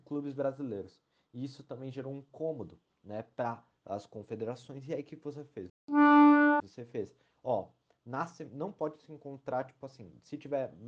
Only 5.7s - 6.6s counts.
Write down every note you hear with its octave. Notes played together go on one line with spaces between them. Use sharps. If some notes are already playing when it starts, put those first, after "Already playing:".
D4